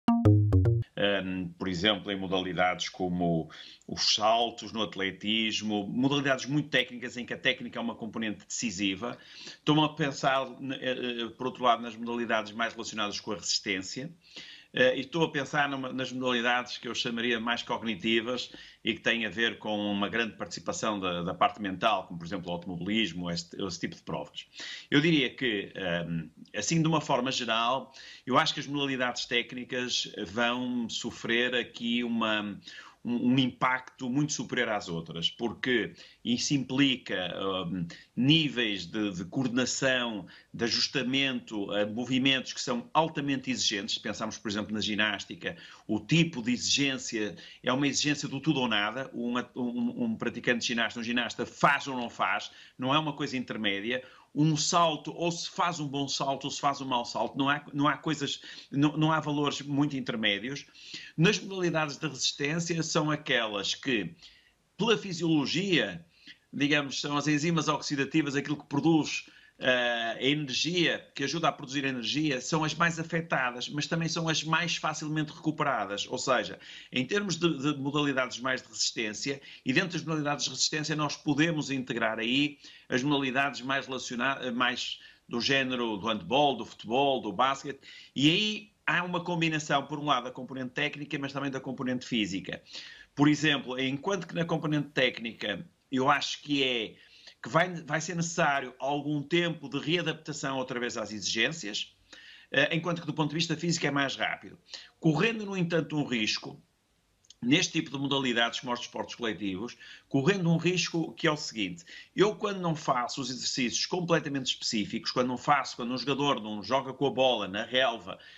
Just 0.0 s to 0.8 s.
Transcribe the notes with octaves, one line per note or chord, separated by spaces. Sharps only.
A#3
G#2
F#2
A#2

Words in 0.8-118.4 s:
um, por exemplo, em modalidades como os saltos no atletismo, modalidades muito técnicas em que a técnica é uma componente decisiva. Estou a pensar, por outro lado, nas modalidades mais relacionadas com a resistência. Uh, e estou a pensar numa, nas modalidades que eu chamaria mais cognitivas e que têm a ver com uma grande participação da, da parte mental, como por exemplo o automobilismo, esse, esse tipo de provas. Eu diria que, um, eh, assim de uma forma geral, eu acho que as modalidades técnicas vão sofrer aqui uma, um, um, impacto muito superior às outras, porque isso implica um, níveis de, de, coordenação, de ajustamento a movimentos que são altamente exigentes. Pensamos, por exemplo, na ginástica, o tipo de exigência é uma exigência do tudo ou nada. Um, praticante de ginástica, um ginasta faz ou não faz, não é uma coisa intermédia um salto, ou se faz um bom salto, ou se faz um mau salto, não há, não há coisas, não, não há valores muito intermédios. Nas modalidades de resistência, são aquelas que, pela fisiologia, digamos, são as enzimas oxidativas, aquilo que produz a energia, que ajuda a produzir energia, são as mais afetadas, mas também são as mais facilmente recuperadas. Ou seja, em termos de, de modalidades mais de resistência, e dentro das modalidades de resistência, nós podemos integrar aí as modalidades mais relacionadas, mais do género do handball, do futebol, do basquete, e aí há uma combinação, por um lado, da componente técnica, mas também da componente física. Por exemplo, enquanto que na componente técnica eu acho que é que vai, vai ser necessário algum tempo de readaptação outra vez às exigências, eh, enquanto que do ponto de vista físico é mais rápido. Correndo, no entanto, um risco, neste tipo de modalidades como os desportos coletivos, correndo um risco que é o seguinte: eu, quando não faço os exercícios completamente específicos, quando não faço, quando um jogador não joga com a bola na relva,